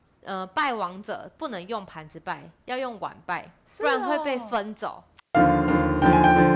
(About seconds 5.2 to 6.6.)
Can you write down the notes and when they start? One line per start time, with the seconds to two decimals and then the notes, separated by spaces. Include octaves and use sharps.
5.35 D#2 D3 F3 F5
5.68 D#2 D3 F3
6.02 D#2 D3 F3 G5
6.13 G#5
6.24 G5
6.36 D3 F3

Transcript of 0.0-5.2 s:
呃拜王者不能用盘子拜，要用碗拜，不然会被分走，